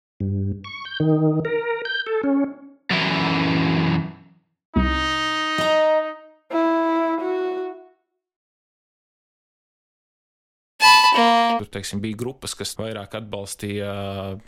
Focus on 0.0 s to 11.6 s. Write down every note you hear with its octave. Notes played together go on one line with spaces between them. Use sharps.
G2
C#6
G6
D#3
A#4
G6
A4
C#4
F#2 E3
C2 D#4
D#5 A#5
E4
F#4
A5 B5
A#3